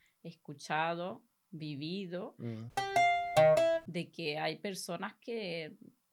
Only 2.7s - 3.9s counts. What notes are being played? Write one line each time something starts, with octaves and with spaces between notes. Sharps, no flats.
G4
F5
D#3
E4